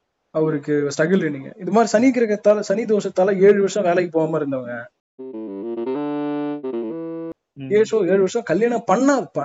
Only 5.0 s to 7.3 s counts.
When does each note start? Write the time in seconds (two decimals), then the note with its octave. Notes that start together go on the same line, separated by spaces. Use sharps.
5.19 C3
5.33 A2
5.48 G2
5.63 A#2
5.76 A#2
5.86 C3
5.95 D3
6.63 C3
6.73 A#2
6.83 A2
6.92 E3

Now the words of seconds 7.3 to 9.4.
ஏழு ஏழு வருஷம் கல்யாணம் பண்ணா